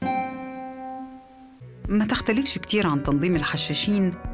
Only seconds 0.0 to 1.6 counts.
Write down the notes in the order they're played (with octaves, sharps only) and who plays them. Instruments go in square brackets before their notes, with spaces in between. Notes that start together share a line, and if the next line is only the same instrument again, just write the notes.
[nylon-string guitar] C4 G5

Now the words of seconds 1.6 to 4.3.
ما تختلفش كتير عن تنظيم الحشاشين